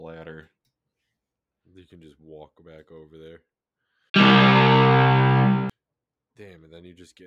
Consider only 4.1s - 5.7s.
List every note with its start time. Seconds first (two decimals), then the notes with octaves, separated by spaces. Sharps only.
4.16 C2 G3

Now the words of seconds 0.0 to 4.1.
ladder. You can just walk back over there.